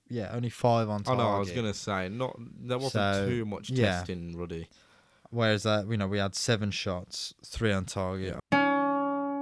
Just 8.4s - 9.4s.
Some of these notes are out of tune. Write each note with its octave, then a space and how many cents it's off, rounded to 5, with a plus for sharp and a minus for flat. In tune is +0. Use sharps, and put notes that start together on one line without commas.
C#4 +25